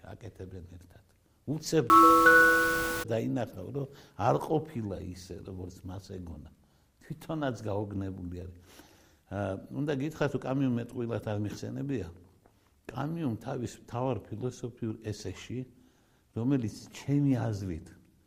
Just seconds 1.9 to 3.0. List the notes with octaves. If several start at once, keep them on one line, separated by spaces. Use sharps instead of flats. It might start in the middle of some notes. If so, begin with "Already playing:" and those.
Already playing: E4 C#6 E6
B4
B4 F#6